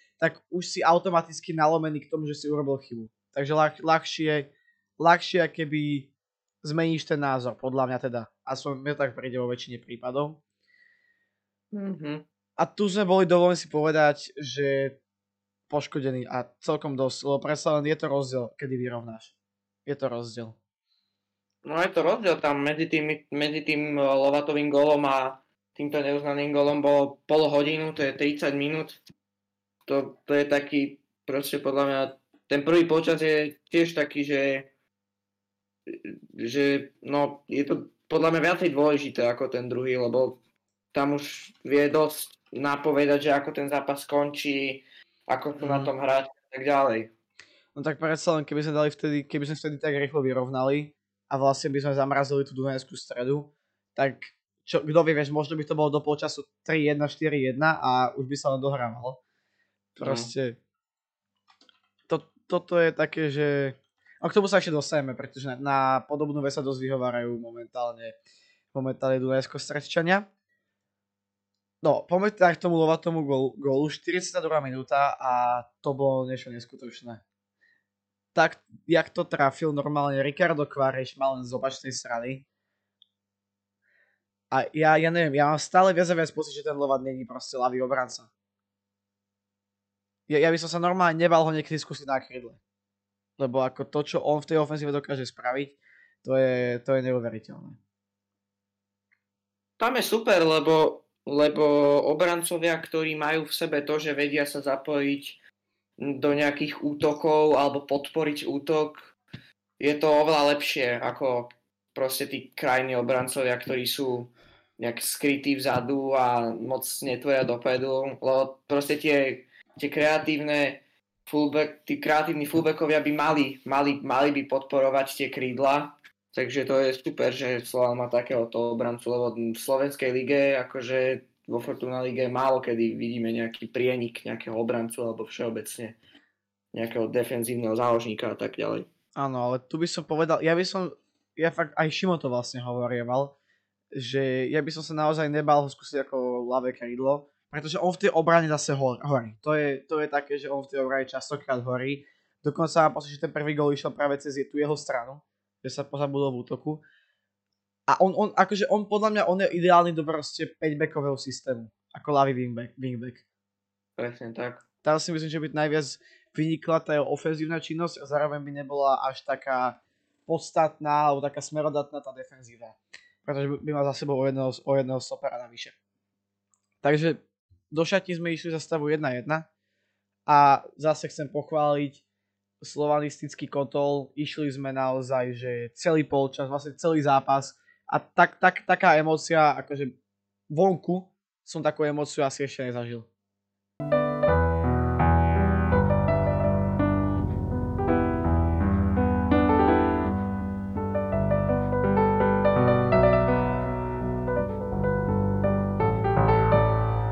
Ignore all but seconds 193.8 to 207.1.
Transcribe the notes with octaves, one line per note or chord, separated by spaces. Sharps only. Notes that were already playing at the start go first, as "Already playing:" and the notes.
Already playing: D3 B3 E5
B3 D5
D5
E2 B4
B2
E2
G3
G1 B4
D5
G2 E5
D5
E5
G2 D5
G1 D4
E1
B3
G4
B3 E4
E2
G2
B3
B3 D4
A4
G4
B3 E4
G2
G2
G2 A4
D5
G1 E5
D5
B3 D5
B4
G3
A4
G3 B4
D5
B2
D5
B1 E5
D5
E5
B3
B3
B1
B4
G2 D5
A4
B4
G1
B4
G2 A4
G3 D5
A1 A4
G4
A1
A4
A1 D5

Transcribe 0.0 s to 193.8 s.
tak už si automaticky nalomený k tomu, že si urobil chybu. Takže ľah, ľahšie, ľahšie keby zmeníš ten názor, podľa mňa teda. A som mne tak príde vo väčšine prípadov. Mm-hmm. A tu sme boli, dovolím si povedať, že poškodený a celkom dosť, lebo predsa len je to rozdiel, kedy vyrovnáš. Je to rozdiel. No je to rozdiel tam medzi tým, medzi tým eh, Lovatovým golom a týmto neuznaným golom bolo pol hodinu, to je 30 minút. To, to je taký, proste podľa mňa, ten prvý počas je tiež taký, že, že no, je to podľa mňa viacej dôležité ako ten druhý, lebo tam už vie dosť napovedať, že ako ten zápas skončí, ako sú mm. na mhm. tom hrať a tak ďalej. No tak predsa len, keby sme dali vtedy, keby sme vtedy tak rýchlo vyrovnali a vlastne by sme zamrazili tú Dunajskú stredu, tak čo, kto vie, vieš, možno by to bolo do polčasu 3-1, 4-1 a už by sa len dohrávalo. Proste, to, toto je také, že... A k tomu sa ešte dostaneme, pretože na, na podobnú vec sa dosť vyhovárajú momentálne, momentálne Dunajsko stredčania. No, poďme teda k tomu lovatomu gólu. 42. minúta a to bolo niečo neskutočné. Tak, jak to trafil normálne, Ricardo Kvareš mal len z opačnej strany. A ja, ja neviem, ja mám stále viac a viac pocit, že ten Lovat není proste ľavý obranca. Ja, ja by som sa normálne nebal ho niekedy skúsiť na krydle. Lebo ako to, čo on v tej ofenzíve dokáže spraviť, to je, to je neuveriteľné. Tam je super, lebo lebo obrancovia, ktorí majú v sebe to, že vedia sa zapojiť do nejakých útokov alebo podporiť útok, je to oveľa lepšie ako proste tí krajní obrancovia, ktorí sú nejak skrytí vzadu a moc netvoria dopredu, lebo proste tie, tie kreatívne fullback, tí kreatívni fullbackovia by mali, mali, mali by podporovať tie krídla Takže to je super, že Slovan má takéhoto obrancu, lebo v slovenskej lige, akože vo Fortuna lige málo kedy vidíme nejaký prienik nejakého obrancu alebo všeobecne nejakého defenzívneho záložníka a tak ďalej. Áno, ale tu by som povedal, ja by som, ja fakt aj Šimo to vlastne hovorieval, že ja by som sa naozaj nebal ho skúsiť ako ľavé krídlo, pretože on v tej obrane zase horí. To je, to je také, že on v tej obrane častokrát horí. Dokonca mám pocit, že ten prvý gol išiel práve cez tú jeho stranu že sa pozabudol v útoku. A on, on, akože on podľa mňa, on je ideálny do proste 5-backového systému, ako ľavý wingback. wingback. Presne tak. Tam si myslím, že by najviac vynikla tá jeho ofenzívna činnosť a zároveň by nebola až taká podstatná alebo taká smerodatná tá defenzíva. Pretože by mal za sebou o jedného, o jedného stopera navyše. Takže do šatní sme išli za stavu 1-1 a zase chcem pochváliť slovanistický kotol, išli sme naozaj, že celý polčas, vlastne celý zápas a tak, tak, taká emócia, akože vonku som takú emóciu asi ešte nezažil.